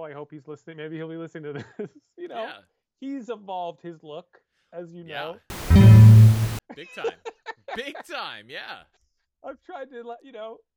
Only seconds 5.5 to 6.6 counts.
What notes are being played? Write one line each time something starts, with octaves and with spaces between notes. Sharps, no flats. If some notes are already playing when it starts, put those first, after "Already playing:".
E2
G3
A2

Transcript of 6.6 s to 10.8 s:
Yeah, big time, big time. Yeah. I've tried to let you know,